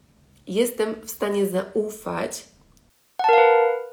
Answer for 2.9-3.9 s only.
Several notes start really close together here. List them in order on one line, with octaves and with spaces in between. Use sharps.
F#5 A5 A#4 F5 B4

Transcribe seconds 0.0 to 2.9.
jestem w stanie zaufać